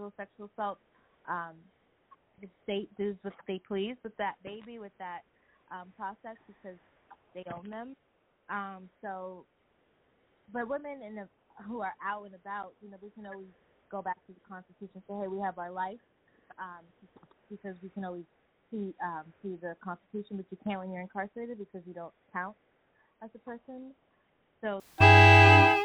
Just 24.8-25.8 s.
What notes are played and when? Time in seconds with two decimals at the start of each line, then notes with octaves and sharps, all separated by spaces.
25.00 G2 E4 G#4 G5 E7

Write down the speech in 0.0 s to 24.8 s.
those sexual assaults, um, the state does what they please with that baby, with that um, process because they own them. Um, so, but women in the, who are out and about, you know, we can always go back to the Constitution and say, hey, we have our life, um, because we can always see um, see the Constitution, but you can't when you're incarcerated because you don't count as a person. So